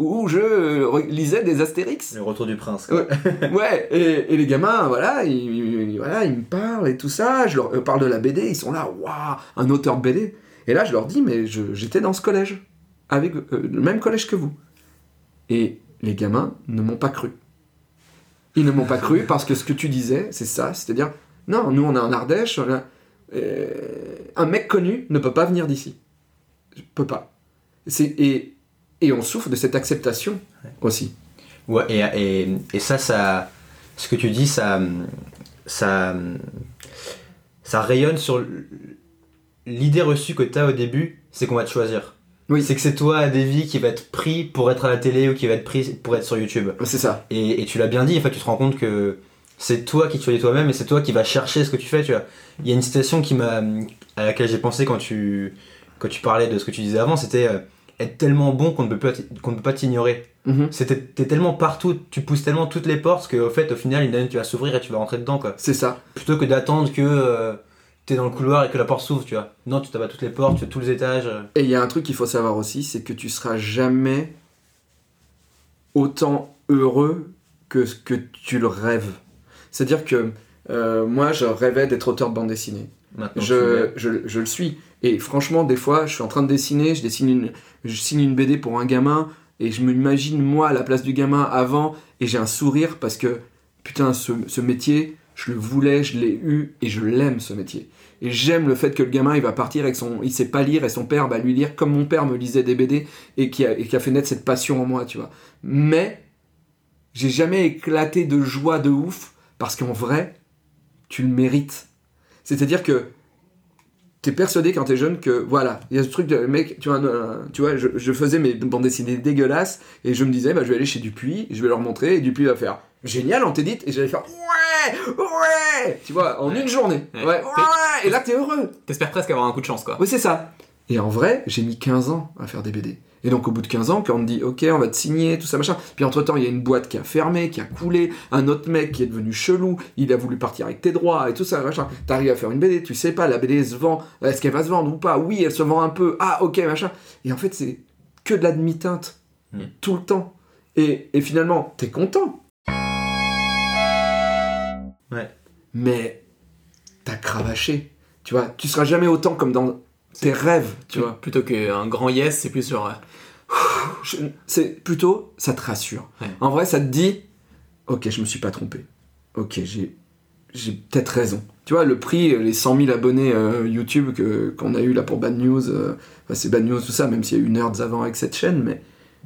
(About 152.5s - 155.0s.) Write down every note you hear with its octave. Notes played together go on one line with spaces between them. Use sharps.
C2 G#5 C#6
E5 F#5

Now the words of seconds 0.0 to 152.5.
où je euh, lisais des Astérix. Le retour du prince. quoi. Ouais, ouais, et, et les gamins, voilà ils, ils- voilà, ils me parlent et tout ça, je leur euh, parle de la BD, ils sont là, waouh, un auteur de BD. Et là, je leur dis, mais j'étais dans ce collège, avec euh, le même collège que vous. Et les gamins ne m'ont pas cru. Ils ne m'ont pas cru parce que ce que tu disais, c'est ça, c'est-à-dire, non, nous on a un Ardèche, on a- euh, un mec connu ne peut pas venir d'ici. Je peux pas. Et, et on souffre de cette acceptation aussi. Ouais, et, et, et ça, ça, ce que tu dis, ça, ça, ça rayonne sur l'idée reçue que tu as au début, c'est qu'on va te choisir. Oui. C'est que c'est toi, Davy, qui va être pris pour être à la télé ou qui va être pris pour être sur YouTube. C'est ça. Et, et tu l'as bien dit, en fait, tu te rends compte que c'est toi qui choisis toi-même et c'est toi qui vas chercher ce que tu fais, tu vois. Il y a une citation qui m'a, à laquelle j'ai pensé quand tu, quand tu parlais de ce que tu disais avant, c'était euh, être tellement bon qu'on ne peut qu'on ne peut pas t'ignorer. Mhm. C'était, t'es tellement partout, tu pousses tellement toutes les portes qu'au fait, au final, une année, tu vas s'ouvrir et tu vas rentrer dedans, quoi. C'est ça. Plutôt que d'attendre que euh, t'es dans le couloir et que la porte s'ouvre, tu vois. Non, tu à toutes les portes, tu fais tous les étages. euh. Et il y a un truc qu'il faut savoir aussi, c'est que tu seras jamais autant heureux que ce que tu le rêves. C'est-à-dire que euh, moi, je rêvais d'être auteur de bande dessinée. Je, je, je le suis. Et franchement, des fois, je suis en train de dessiner, je dessine une, je signe une BD pour un gamin, et je m'imagine moi à la place du gamin avant, et j'ai un sourire parce que, putain, ce, ce métier, je le voulais, je l'ai eu, et je l'aime ce métier. Et j'aime le fait que le gamin, il va partir avec son, il sait pas lire, et son père va lui lire comme mon père me lisait des BD, et qui a, et qui a fait naître cette passion en moi, tu vois. Mais, j'ai jamais éclaté de joie de ouf, parce qu'en vrai, tu le mérites. C'est-à-dire que t'es persuadé quand t'es jeune que voilà, il y a ce truc de mec, tu vois, un- tu vois, je, je faisais mes bandes dessinées dégueulasses et je me disais, bah je vais aller chez Dupuis, je vais leur montrer et Dupuis va faire génial, on t'édite et j'allais faire ouais, ouais, tu vois, en une journée, ouais, Ouais. ouais, et là t'es heureux. T'espères presque avoir un coup de chance, quoi. Oui, c'est ça. Et en vrai, j'ai mis 15 ans à faire des BD. Et donc, au bout de 15 ans, quand on me dit, OK, on va te signer, tout ça, machin. Puis, entre-temps, il y a une boîte qui a fermé, qui a coulé, un autre mec qui est devenu chelou, il a voulu partir avec tes droits et tout ça, machin. T'arrives à faire une BD, tu sais pas, la BD se vend, est-ce qu'elle va se vendre ou pas? Oui, elle se vend un peu, ah, OK, machin. Et en fait, c'est que de la demi-teinte, Mm. tout le temps. Et, et finalement, t'es content.